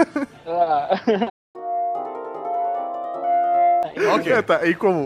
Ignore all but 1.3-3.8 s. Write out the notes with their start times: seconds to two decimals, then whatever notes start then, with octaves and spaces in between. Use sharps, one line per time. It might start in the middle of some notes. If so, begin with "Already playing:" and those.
1.55 A#3 D#4 F#4
1.95 G3 C4 E4 G#4
2.05 A4
2.15 A#4
2.25 A4
2.34 G3 A#3 D#4 G#4
2.45 A4
2.54 B4
2.64 C#5
2.74 G#3 C4 E4 D5
2.94 D5
3.04 D#5
3.14 F3 A#3 C#4 E5
3.24 F#5
3.34 F5
3.43 D#5
3.53 G#3 C#4 F4 E5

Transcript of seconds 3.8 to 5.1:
ok. tá, é incomum.